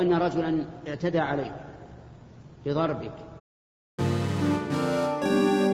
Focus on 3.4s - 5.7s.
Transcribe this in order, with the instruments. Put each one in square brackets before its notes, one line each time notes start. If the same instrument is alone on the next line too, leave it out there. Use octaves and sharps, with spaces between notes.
[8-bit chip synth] G2 C#3 F3 [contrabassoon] A#2
[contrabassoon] D2 [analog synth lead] D4
[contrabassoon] F2 [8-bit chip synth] D3 C4 A#4
[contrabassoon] F1 [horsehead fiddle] G3 B3 [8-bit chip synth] C#5 G5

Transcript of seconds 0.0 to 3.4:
أن رجلا اعتدى عليك بضربك